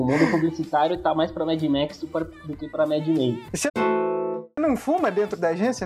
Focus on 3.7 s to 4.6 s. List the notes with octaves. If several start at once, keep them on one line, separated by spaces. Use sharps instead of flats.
E3 A3 F#4 A4 B4 C5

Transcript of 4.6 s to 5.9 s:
não fuma dentro da agência,